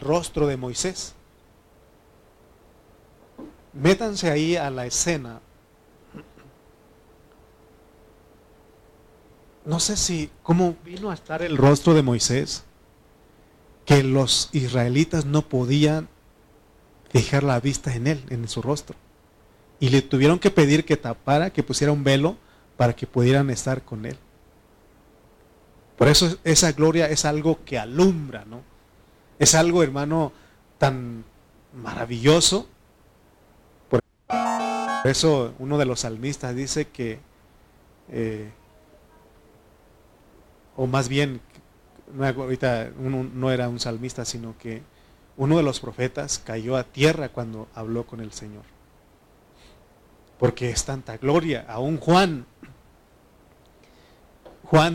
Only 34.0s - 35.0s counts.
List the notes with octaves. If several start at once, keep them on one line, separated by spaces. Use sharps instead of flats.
A#3 C#4 C#5 E5 F#5 D6
A5 A#5 C6
C#4 A4 G5
C#4 C#5 G#5 G6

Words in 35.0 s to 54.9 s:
eso uno de los salmistas dice que, eh, o más bien, ahorita uno no era un salmista, sino que uno de los profetas cayó a tierra cuando habló con el Señor porque es tanta gloria. Aún Juan, Juan